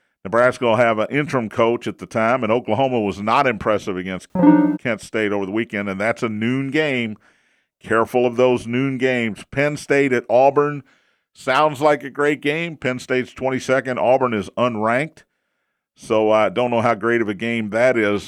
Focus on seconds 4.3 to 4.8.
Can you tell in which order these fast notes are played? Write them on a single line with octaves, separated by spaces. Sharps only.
F#3 F3 D4 D#4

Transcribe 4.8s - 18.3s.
Kent State over the weekend, and that's a noon game. Careful of those noon games. Penn State at Auburn sounds like a great game. Penn State's 22nd. Auburn is unranked. So I don't know how great of a game that is.